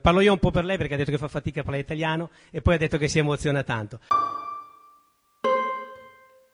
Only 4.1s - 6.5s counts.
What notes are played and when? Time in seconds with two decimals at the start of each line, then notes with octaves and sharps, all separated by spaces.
4.11 D6
5.44 C5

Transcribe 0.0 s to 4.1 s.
Parlo io un po' per lei perché ha detto che fa fatica a parlare italiano e poi ha detto che si emoziona tanto.